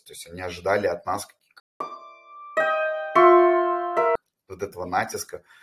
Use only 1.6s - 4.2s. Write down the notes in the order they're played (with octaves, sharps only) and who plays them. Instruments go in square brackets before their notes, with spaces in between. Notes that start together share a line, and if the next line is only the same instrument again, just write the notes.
[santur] D6
D#5 G5
F4 E5 C6 C#6
A#4 E5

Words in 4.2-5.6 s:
вот этого натиска,